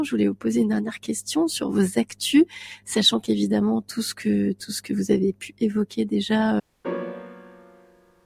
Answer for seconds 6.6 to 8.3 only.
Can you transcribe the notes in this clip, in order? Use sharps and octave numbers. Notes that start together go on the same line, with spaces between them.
F3 F#3 A#3 B3 D4 C#5